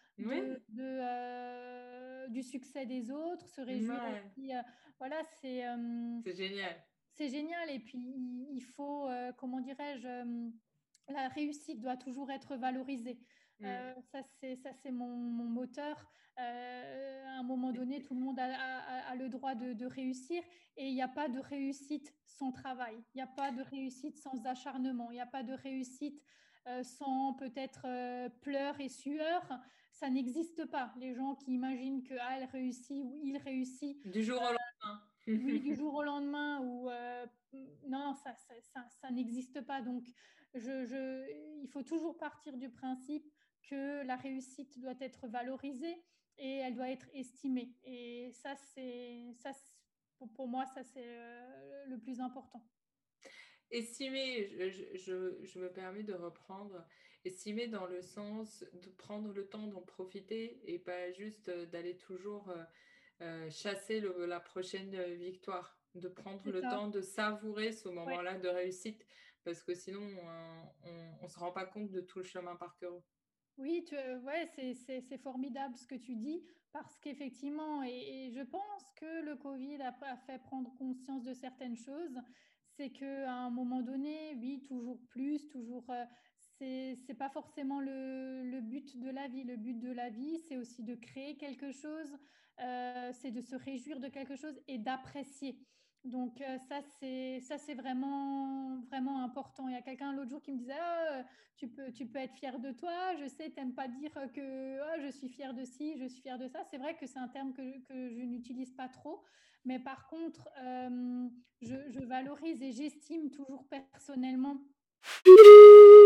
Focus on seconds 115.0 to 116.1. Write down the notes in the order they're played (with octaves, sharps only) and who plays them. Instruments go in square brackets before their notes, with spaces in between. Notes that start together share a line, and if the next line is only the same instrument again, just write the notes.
[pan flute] F#4
A4
G#4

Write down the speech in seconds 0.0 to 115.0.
de, euh, du succès des autres, se réjouir aussi. Euh, voilà, c'est. Euh, c'est génial. C'est génial. Et puis, il, faut, comment dirais-je, la réussite doit toujours être valorisée. Mm. ça, c'est, ça, c'est mon, moteur. à un moment donné, tout le monde a, le droit de, de, réussir et il n'y a pas de réussite sans travail. Il n'y a pas de réussite sans acharnement. Il n'y a pas de réussite euh, sans peut-être euh, pleurs et sueur, ça n'existe pas. Les gens qui imaginent que ah, elle réussit ou il réussit du jour au lendemain. oui, du jour au lendemain ou euh, non, ça, ça, ça, n'existe pas. Donc, je, je, il faut toujours partir du principe que la réussite doit être valorisée et elle doit être estimée. Et ça, c'est ça, pour, pour moi, ça c'est le plus important. Estimer, je, me permets de reprendre, estimer dans le sens de prendre le temps d'en profiter et pas juste euh, d'aller toujours euh, euh, chasser la prochaine victoire, de prendre le temps de savourer ce moment-là de réussite, parce que sinon on ne se rend pas compte de tout le chemin parcouru. Oui, tu, ouais, c'est formidable ce que tu dis, parce qu'effectivement, et, je pense que le Covid a fait prendre conscience de certaines choses c'est qu'à un moment donné, oui, toujours plus, toujours. Euh, c'est pas forcément le, but de la vie. Le but de la vie, c'est aussi de créer quelque chose, euh, c'est de se réjouir de quelque chose et d'apprécier. Donc euh, ça c'est ça c'est vraiment vraiment important. Il y a quelqu'un l'autre jour qui me disait ah, tu peux tu peux être fier de toi. Je sais t'aimes pas dire que ah, je suis fier de ci, je suis fier de ça. C'est vrai que c'est un terme que, que je n'utilise pas trop, mais par contre euh, je, valorise et j'estime toujours personnellement